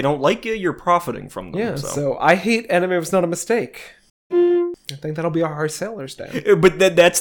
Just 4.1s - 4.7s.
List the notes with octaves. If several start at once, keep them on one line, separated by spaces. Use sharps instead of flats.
F4